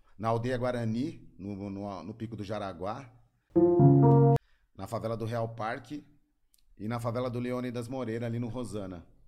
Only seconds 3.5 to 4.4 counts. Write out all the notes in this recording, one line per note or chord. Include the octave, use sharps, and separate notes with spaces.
F3
C#3
A#3